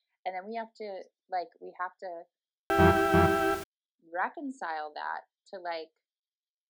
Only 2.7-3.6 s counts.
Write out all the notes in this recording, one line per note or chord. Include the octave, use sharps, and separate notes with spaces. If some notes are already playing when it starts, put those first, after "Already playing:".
Already playing: E4 G4
F2 E3 G3
F2 E3 G3